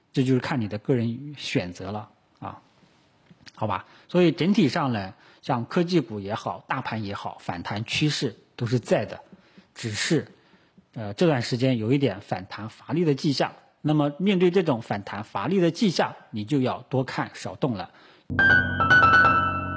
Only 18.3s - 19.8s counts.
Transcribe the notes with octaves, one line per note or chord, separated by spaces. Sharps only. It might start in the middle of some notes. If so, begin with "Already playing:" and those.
Already playing: F#1 B2
G6
F#6
E6
F#6
E6
F#6
E6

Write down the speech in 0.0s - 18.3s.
这就是看你的个人选择了啊。好吧，所以整体上呢。像科技股也好，大盘也好，反弹趋势都是在的，只是，呃，这段时间有一点反弹乏力的迹象。那么面对这种反弹乏力的迹象，你就要多看少动了。